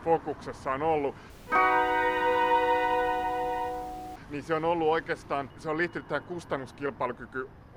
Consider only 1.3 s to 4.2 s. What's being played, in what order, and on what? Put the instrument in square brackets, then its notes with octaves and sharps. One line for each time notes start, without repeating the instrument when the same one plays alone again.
[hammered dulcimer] D#4 F#4 [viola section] B4 A#5